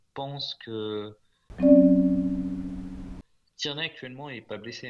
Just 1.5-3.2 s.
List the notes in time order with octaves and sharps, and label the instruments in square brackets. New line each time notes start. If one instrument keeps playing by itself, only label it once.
[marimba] F#3 C4 C#4 D5